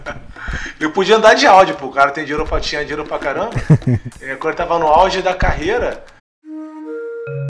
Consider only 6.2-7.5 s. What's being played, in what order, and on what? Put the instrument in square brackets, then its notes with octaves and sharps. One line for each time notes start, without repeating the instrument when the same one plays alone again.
[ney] D#4
A#4
[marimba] C#3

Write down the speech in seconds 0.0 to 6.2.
ele podia andar de áudio, pô, o cara tem dinheiro pra, tinha dinheiro pra caramba. É, quando ele tava no auge da carreira,